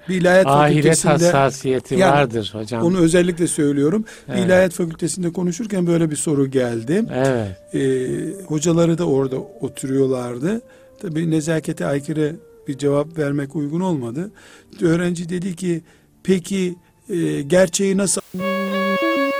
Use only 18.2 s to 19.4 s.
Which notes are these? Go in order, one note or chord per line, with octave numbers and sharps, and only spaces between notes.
F#3
G3 C#5
C#5
E4
C#4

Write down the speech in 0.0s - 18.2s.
bir ilahiyat ahiret hassasiyeti Yani vardır hocam. onu özellikle söylüyorum. Evet. ilahiyat fakültesinde konuşurken böyle bir soru geldi. Evet, E, hocaları da orada oturuyorlardı. Tabii nezakete aykırı bir cevap vermek uygun olmadı. Öğrenci dedi ki peki e, gerçeği nasıl